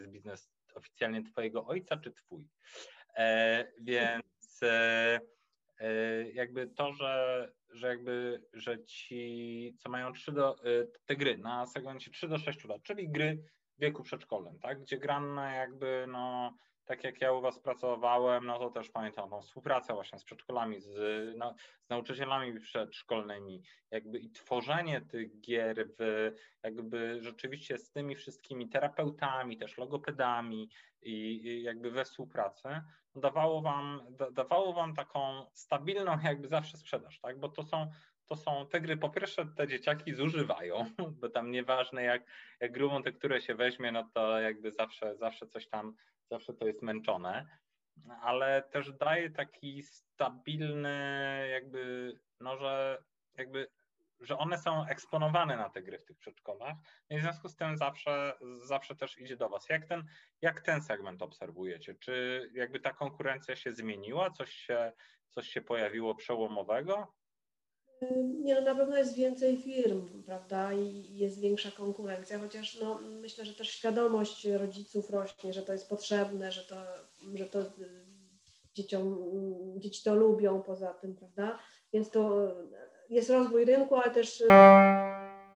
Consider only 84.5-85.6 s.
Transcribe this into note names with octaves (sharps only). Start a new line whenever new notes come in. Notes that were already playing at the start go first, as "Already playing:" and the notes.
Already playing: G3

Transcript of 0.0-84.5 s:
jest biznes oficjalnie twojego ojca, czy twój. E, więc e, e jakby to, że, że jakby, że ci, co mają 3 do, te gry na segmencie 3 do 6 lat, czyli gry wieku przedszkolnym, tak? gdzie grana jakby no, tak jak ja u Was pracowałem, no to też pamiętam tą współpracę właśnie z przedszkolami, z, no, z nauczycielami przedszkolnymi, jakby i tworzenie tych gier w, jakby rzeczywiście z tymi wszystkimi terapeutami, też logopedami i, i jakby we współpracy, no dawało wam, da, dawało wam taką stabilną jakby zawsze sprzedaż, tak? Bo to są to są te gry, po pierwsze te dzieciaki zużywają, bo tam nieważne jak, jak grubą tekturę się weźmie, no to jakby zawsze, zawsze coś tam, zawsze to jest męczone, ale też daje taki stabilny jakby, no że jakby że one są eksponowane na te gry w tych przedszkolach, no i w związku z tym zawsze, zawsze też idzie do Was. Jak ten, jak ten segment obserwujecie? Czy jakby ta konkurencja się zmieniła? Coś się, coś się pojawiło przełomowego? Nie, no na pewno jest więcej firm, prawda, i jest większa konkurencja, chociaż no, myślę, że też świadomość rodziców rośnie, że to jest potrzebne, że to, że to y, dzieciom, dzieci to lubią poza tym, prawda, więc to jest rozwój rynku, ale też